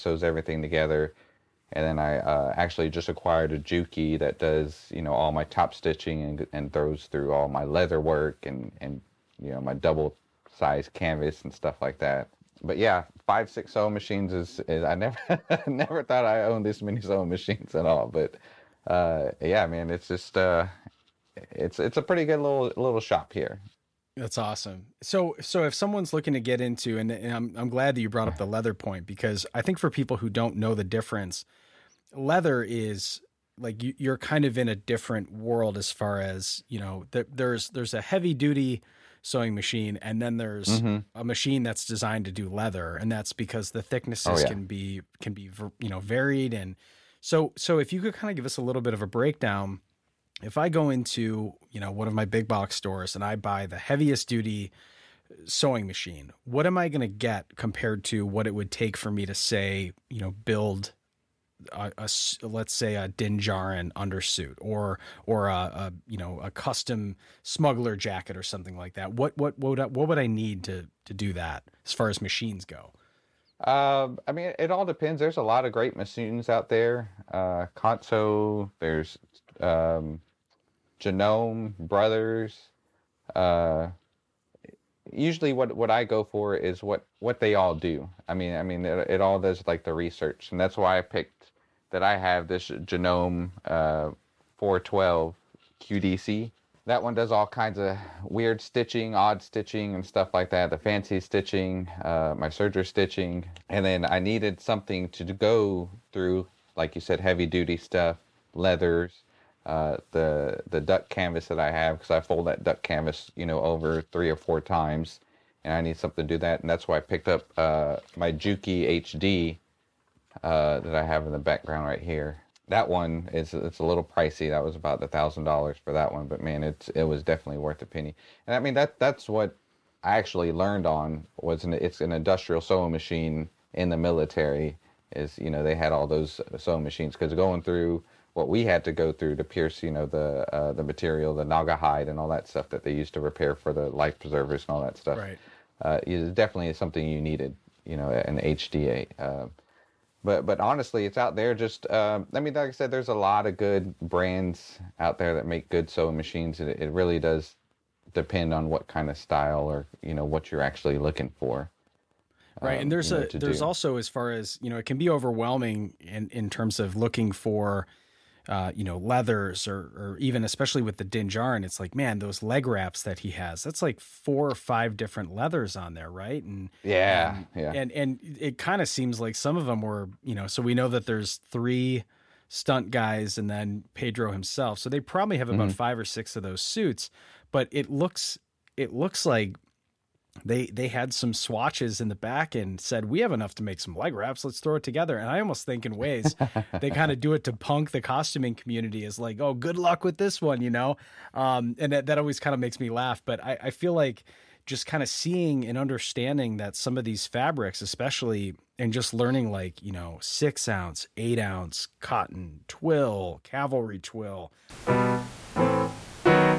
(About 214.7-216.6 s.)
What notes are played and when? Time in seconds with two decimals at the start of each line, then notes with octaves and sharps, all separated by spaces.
214.87 B2 G3 B3
215.56 A2 E3 A3 C4
216.25 D#3 F#3 B3 F#4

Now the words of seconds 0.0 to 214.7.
sews everything together. And then I uh, actually just acquired a Juki that does you know all my top stitching and, and throws through all my leather work and and you know my double size canvas and stuff like that. But yeah, five six sewing machines is, is I never never thought I owned this many sewing machines at all. But uh, yeah, man, it's just uh, it's it's a pretty good little little shop here. That's awesome. So, so if someone's looking to get into, and, and, I'm I'm glad that you brought up the leather point because I think for people who don't know the difference, leather is like you, you're kind of in a different world as far as you know. there's there's a heavy duty sewing machine, and then there's mm-hmm. a machine that's designed to do leather, and that's because the thicknesses oh, yeah. can be can be you know varied and so so if you could kind of give us a little bit of a breakdown if I go into, you know, one of my big box stores and I buy the heaviest duty sewing machine, what am I going to get compared to what it would take for me to say, you know, build a, a let's say a Din Djarin undersuit or or a, a, you know a custom smuggler jacket or something like that. What what what would I, what would I need to to do that as far as machines go? Uh, I mean, it all depends. There's a lot of great machines out there. Uh, Kanso, there's um, Janome Brothers. Uh, usually, what what I go for is what what they all do. I mean, I mean, it, it all does like the research, and that's why I picked that. I have this Janome uh, 412 QDC. That one does all kinds of weird stitching, odd stitching, and stuff like that. The fancy stitching, uh, my serger stitching, and then I needed something to go through, like you said, heavy duty stuff, leathers, uh, the the duck canvas that I have because I fold that duck canvas, you know, over three or four times, and I need something to do that, and that's why I picked up uh, my Juki HD uh, that I have in the background right here. That one is it's a little pricey. That was about a thousand dollars for that one, but man, it's it was definitely worth a penny. And I mean that that's what I actually learned on was an it's an industrial sewing machine in the military. Is you know they had all those sewing machines because going through what we had to go through to pierce, you know, the uh, the material, the Naugahyde, and all that stuff that they used to repair for the life preservers and all that stuff. Right. Uh, is definitely something you needed, you know, an HDA. Uh, but but honestly, it's out there. Just uh, I mean, like I said, there's a lot of good brands out there that make good sewing machines. It, it really does depend on what kind of style or you know what you're actually looking for. Right, um, and there's a there's do. also as far as you know, it can be overwhelming in in terms of looking for uh, you know, leathers or, or even especially with the Din Djarin, it's like, man, those leg wraps that he has, that's like four or five different leathers on there, right? And yeah, and, yeah. And, and it kind of seems like some of them were, you know, so we know that there's three stunt guys and then Pedro himself. So they probably have about mm-hmm. five or six of those suits, but it looks, it looks like they they had some swatches in the back and said we have enough to make some leg wraps. Let's throw it together. And i almost think in ways they kind of do it to punk the costuming community is like oh good luck with this one you know? Um, and that, that always kind of makes me laugh. But I, I feel like just kind of seeing and understanding that some of these fabrics especially and just learning like you know six ounce eight ounce cotton twill cavalry twill